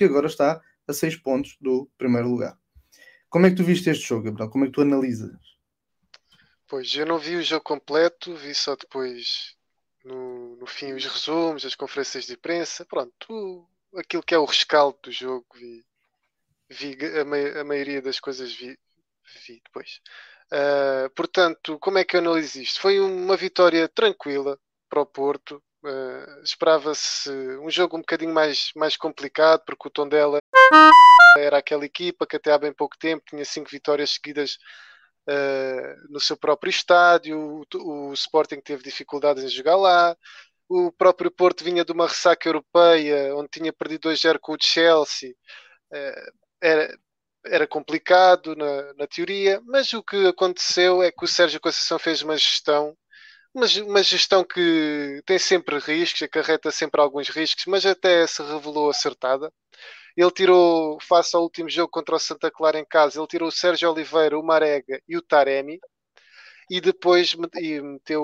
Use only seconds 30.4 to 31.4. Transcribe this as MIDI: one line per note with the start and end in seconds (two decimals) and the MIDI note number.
30.55 30.66 72
30.72 30.91 63
30.92 31.14 83
31.19 31.33 77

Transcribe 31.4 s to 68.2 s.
era aquela equipa que até há bem pouco tempo tinha cinco vitórias seguidas uh, no seu próprio estádio, o, o, Sporting teve dificuldades em jogar lá, o próprio Porto vinha de uma ressaca europeia, onde tinha perdido 2-0 com o Chelsea, uh, era, era complicado na, na teoria, mas o que aconteceu é que o Sérgio Conceição fez uma gestão uma, gestão que tem sempre riscos, acarreta sempre alguns riscos, mas até se revelou acertada. Ele tirou, face ao último jogo contra o Santa Clara em casa, ele tirou o Sérgio Oliveira, o Marega e o Taremi. E depois meteu